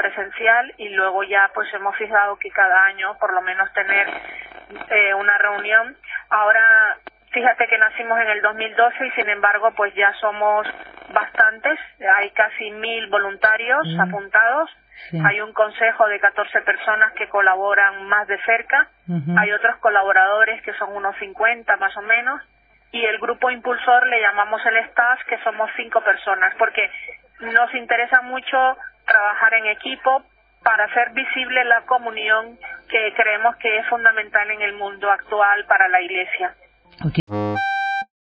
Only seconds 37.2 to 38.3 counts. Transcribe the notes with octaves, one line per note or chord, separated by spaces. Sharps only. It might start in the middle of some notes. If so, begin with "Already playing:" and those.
G#2
G5